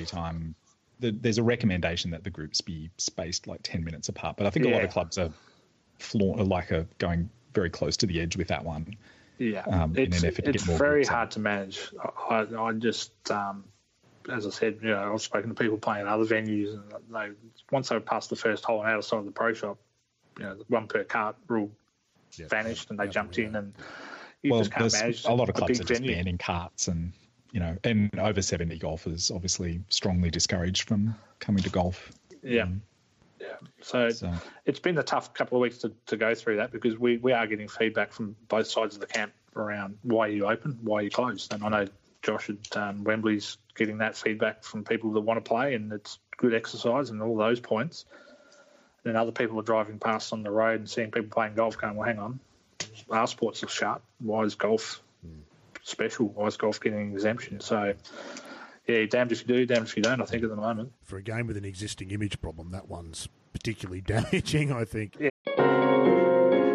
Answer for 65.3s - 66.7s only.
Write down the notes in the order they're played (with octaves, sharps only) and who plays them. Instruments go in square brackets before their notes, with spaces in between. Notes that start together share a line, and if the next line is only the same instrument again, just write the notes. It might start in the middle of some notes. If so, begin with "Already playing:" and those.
[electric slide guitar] C#5
[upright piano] C#3 G#3 C4 F#4 A#4 [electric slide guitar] C5
[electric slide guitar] C#5
[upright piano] F#3 C4 F4 A#4 [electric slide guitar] C5
[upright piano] G#3 C#4 F4 [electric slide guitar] C#5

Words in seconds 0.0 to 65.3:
time. The, there's a recommendation that the groups be spaced like ten minutes apart, but I think yeah. a lot of clubs are flaunt, like are going very close to the edge with that one. Yeah, um, it's, it's very hard to manage. I, I just um, as I said, you know, I've spoken to people playing at other venues, and they once they passed the first hole and outside of the pro shop, you know, the one per cart rule Yeah, vanished, and they yeah, jumped in, and you well, just can't manage a lot of clubs are just venue. banning carts and you know, and over seventy golfers obviously strongly discouraged from coming to golf. Yeah. Yeah. So, So- it's been a tough couple of weeks to, to go through that because we, we are getting feedback from both sides of the camp around why you open, why you closed. And I know Josh at um, Wembley's getting that feedback from people that want to play and it's good exercise and all those points. And then other people are driving past on the road and seeing people playing golf going, well, hang on, our sports are shut. Why is golf special? Why is golf getting an exemption? So, yeah, damned if you do, damned if you don't, I think, at the moment. For a game with an existing image problem, that one's particularly damaging, I think, Yeah,